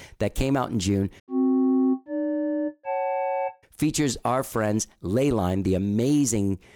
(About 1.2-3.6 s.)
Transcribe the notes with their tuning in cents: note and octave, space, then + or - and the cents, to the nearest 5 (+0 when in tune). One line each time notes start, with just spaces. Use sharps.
C4 +0 F#4 -5
D#4 -35 D5 -25
C#5 -15 F#5 +25 A5 +0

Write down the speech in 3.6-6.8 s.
Features our friends Ley Line, the amazing